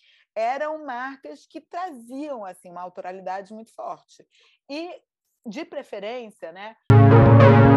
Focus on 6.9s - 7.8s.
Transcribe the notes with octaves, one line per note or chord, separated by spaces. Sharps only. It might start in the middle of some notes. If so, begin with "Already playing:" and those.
Already playing: A2 C#3
A#2
A2
C#3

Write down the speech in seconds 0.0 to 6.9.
eram marcas que traziam assim uma autoralidade muito forte. E, de preferência, né,